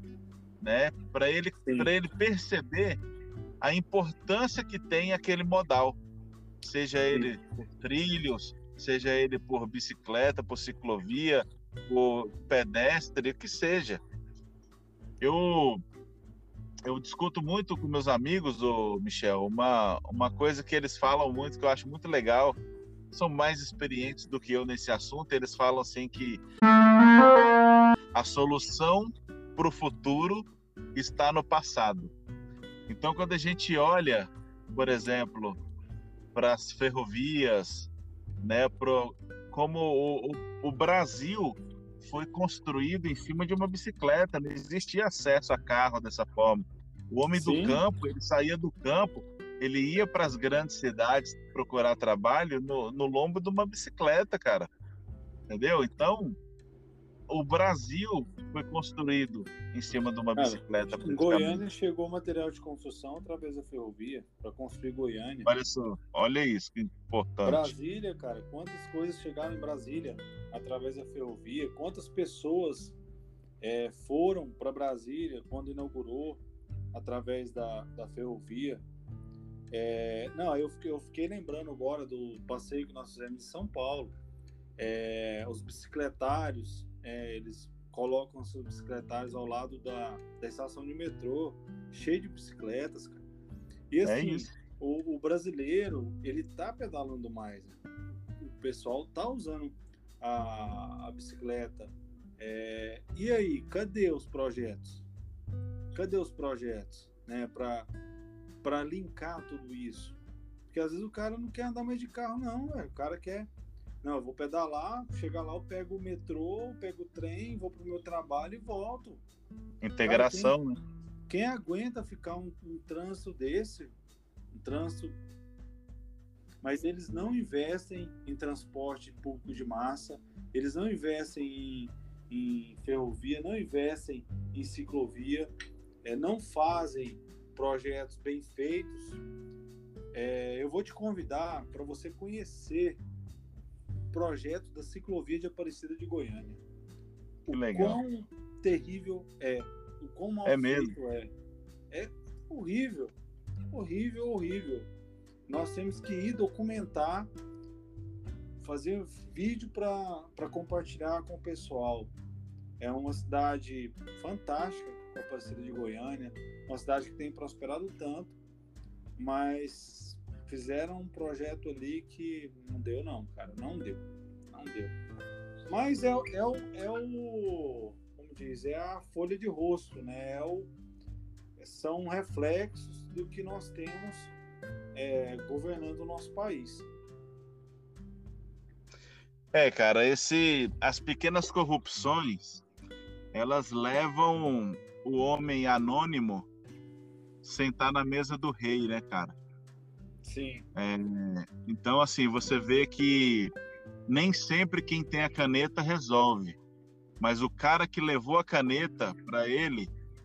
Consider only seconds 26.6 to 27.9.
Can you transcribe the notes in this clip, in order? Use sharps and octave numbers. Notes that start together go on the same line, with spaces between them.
A3
A3
A#3
C4
A#3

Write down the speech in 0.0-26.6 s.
né? Para ele, para ele perceber a importância que tem aquele modal, seja ele por trilhos, seja ele por bicicleta, por ciclovia, por pedestre, o que seja. Eu eu discuto muito com meus amigos, o Michel, uma, uma coisa que eles falam muito, que eu acho muito legal, são mais experientes do que eu nesse assunto, eles falam assim que